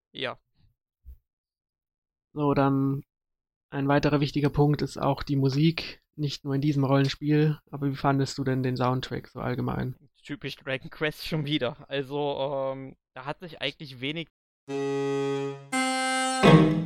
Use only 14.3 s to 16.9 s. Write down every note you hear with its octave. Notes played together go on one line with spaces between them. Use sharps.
C#3
C4
D#3 E3 G#3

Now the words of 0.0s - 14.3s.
Ja. So, dann ein weiterer wichtiger Punkt ist auch die Musik. Nicht nur in diesem Rollenspiel, aber wie fandest du denn den Soundtrack so allgemein? Typisch Dragon Quest schon wieder. Also, ähm, da hat sich eigentlich wenig